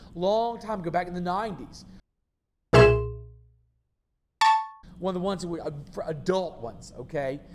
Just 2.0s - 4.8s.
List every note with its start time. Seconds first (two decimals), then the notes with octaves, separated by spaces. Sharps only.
2.73 B1 A#2 G#4 E5 C6 E7
4.41 A5 C#6 A6